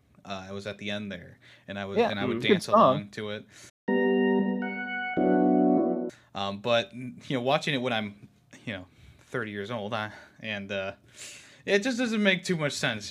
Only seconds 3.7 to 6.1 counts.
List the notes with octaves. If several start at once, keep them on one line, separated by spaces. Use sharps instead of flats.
G3 B3 A#5
F#5
F#3 B3 D4 E4 F#4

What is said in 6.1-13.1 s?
Um, but you know, watching it when I'm, you know, 30 years old, I, and uh, it just doesn't make too much sense.